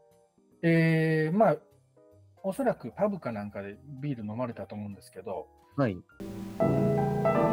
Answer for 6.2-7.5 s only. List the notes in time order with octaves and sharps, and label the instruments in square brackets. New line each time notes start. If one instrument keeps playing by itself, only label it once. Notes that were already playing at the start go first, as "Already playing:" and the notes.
Already playing: [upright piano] A2 G3
E2 C#3 E3 G3 E5
G5
E5
E3 A3 D5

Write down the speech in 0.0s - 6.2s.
えー、まあ、おそらくパブかなんかでビール飲まれたと思うんですけど、はい。